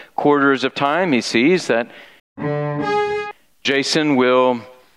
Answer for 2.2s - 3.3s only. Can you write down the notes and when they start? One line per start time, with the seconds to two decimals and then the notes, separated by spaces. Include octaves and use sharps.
2.41 D3
2.82 G#4